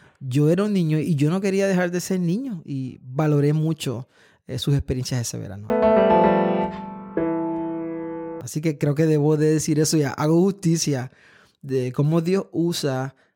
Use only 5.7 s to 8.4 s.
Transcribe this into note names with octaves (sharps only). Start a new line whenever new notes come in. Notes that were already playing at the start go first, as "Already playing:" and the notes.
Already playing: A3 B3
A3
G3
F3
G3
E3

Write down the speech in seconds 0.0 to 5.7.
yo era un niño y yo no quería dejar de ser niño y valoré mucho eh, sus experiencias ese verano.